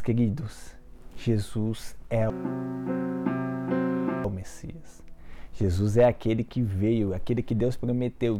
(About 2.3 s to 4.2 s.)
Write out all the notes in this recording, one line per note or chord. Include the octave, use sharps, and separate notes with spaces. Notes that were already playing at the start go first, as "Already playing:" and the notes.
Already playing: C3 F#3 C4
C3
F#3 C4
C3
F#3 C4
C3